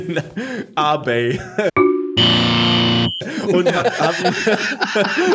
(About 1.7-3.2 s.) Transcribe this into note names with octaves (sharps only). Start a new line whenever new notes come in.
D4 F4 F#4
F2 A#2 F#7 G7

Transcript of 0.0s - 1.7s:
den eBay